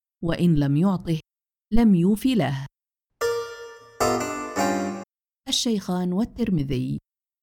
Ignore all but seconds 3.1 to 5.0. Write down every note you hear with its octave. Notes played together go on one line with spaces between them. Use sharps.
A#4 D5
B3 F4 G4 A4 D#5 A#5
D4
G2 C#4 F4 G5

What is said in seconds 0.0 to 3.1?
وإن لم يعطه لم يوف له.